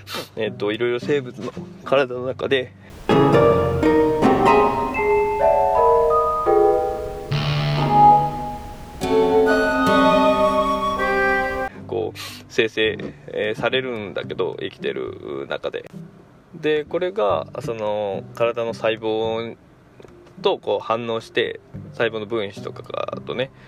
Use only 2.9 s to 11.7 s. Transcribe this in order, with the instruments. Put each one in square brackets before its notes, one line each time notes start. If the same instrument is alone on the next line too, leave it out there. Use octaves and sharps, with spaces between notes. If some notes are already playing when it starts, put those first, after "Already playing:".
[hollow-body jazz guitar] C#3 E3 A3 G#4
F2 C3 A#4 D5
D#4 A#4
B1 G3 A3 C4 F#4 G4
B1 E2 G#4 E5 A#5 C6
[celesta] G#4 A5 C7 E7
C#5 D5 E5 F#5 A5
A#4 D#5 B5
D#6
F4 G#4 A4 B4 D#5 G5
[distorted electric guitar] D2
[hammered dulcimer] B2 D#4 G#4
[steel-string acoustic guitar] A3 C#4 [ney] C4 [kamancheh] F#4 A4
[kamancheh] D#5 A5 [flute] F#6
[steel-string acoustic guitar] G3 [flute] C#6
[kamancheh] C4 [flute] G4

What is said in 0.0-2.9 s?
えっといろいろ生物の体の中で